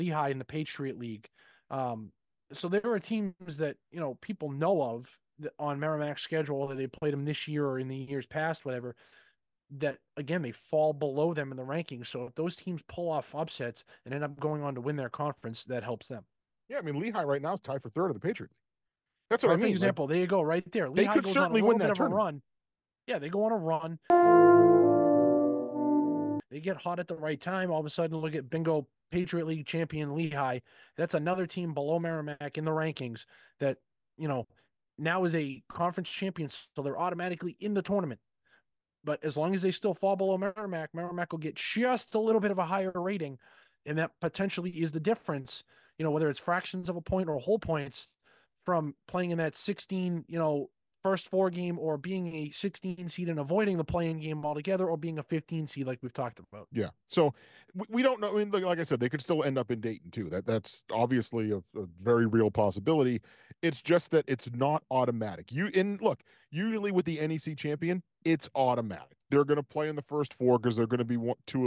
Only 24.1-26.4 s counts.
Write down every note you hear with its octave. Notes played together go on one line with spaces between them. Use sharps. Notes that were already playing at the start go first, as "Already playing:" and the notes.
Already playing: F4
A2 E3
A2 E3
A2 E3 D4
B2
B2
B2 D4
A2 E3 D4